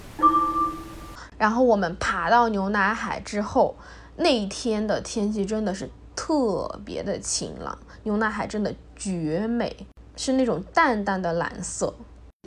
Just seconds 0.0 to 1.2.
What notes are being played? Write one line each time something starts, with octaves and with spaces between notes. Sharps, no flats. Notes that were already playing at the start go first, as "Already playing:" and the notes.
D#4 E4 C5 D6